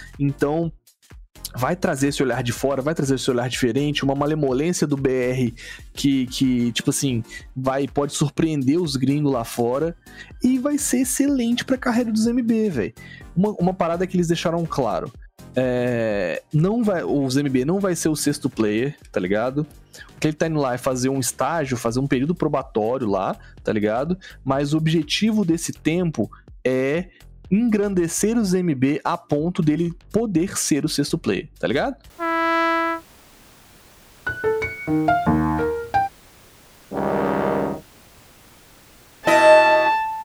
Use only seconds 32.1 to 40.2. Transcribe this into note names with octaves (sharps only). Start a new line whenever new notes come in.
E4
F#6
A4
C#7
D#3
F5
D#2
A#4
G5
C#2 F#2 D#3 G3
B2 E4 D#5 A5